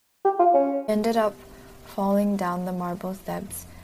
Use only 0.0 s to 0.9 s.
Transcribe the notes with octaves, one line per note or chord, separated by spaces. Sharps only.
G4
F4
C#4